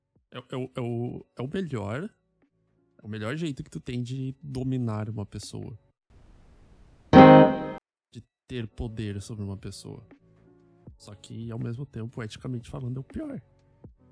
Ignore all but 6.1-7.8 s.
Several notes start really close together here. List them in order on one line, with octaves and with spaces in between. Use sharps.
D#3 C4 G#3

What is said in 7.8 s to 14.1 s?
De ter poder sobre uma pessoa. Só que, ao mesmo tempo, eticamente falando, é o pior.